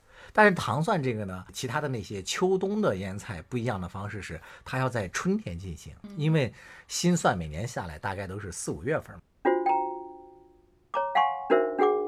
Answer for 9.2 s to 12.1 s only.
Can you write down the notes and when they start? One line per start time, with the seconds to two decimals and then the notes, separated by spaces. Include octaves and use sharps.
9.45 D4 F4 F#4 C5
9.66 G5 A#5
10.94 C#5 A#5 D6
11.15 F5 F#5 G#5 C6 C#6
11.50 D4 D#4 F#4 A#4 C5 E5
11.78 D4 F#4 G#4 F#5 D6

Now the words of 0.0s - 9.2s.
但是糖蒜这个呢，其他的那些秋冬的腌菜不一样的方式是，它要在春天进行，因为新蒜每年下来大概都是四五月份嘛。